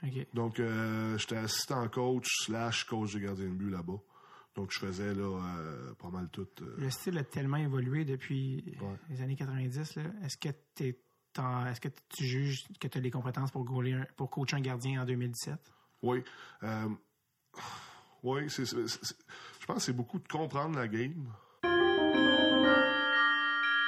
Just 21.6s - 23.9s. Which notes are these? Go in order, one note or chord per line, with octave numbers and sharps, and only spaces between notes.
F4 G#6 D7 G7
G4
D#4
C4 G#6 D7 G7
D4
D#4
C4
D4 D6 F6 A#6
D6 F6 A#6
G#6 D7 G7